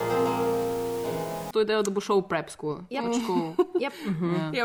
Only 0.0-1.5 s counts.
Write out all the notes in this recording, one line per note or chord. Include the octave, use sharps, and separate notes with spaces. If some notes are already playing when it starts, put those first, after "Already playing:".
Already playing: A#2 F3 G#3 A#3 F4 G#4
C4
A#3
C#3 E3 G#3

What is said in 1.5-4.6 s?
to idejo, da bo šel v prep school. Yep. Pač tako, Yep. Ja,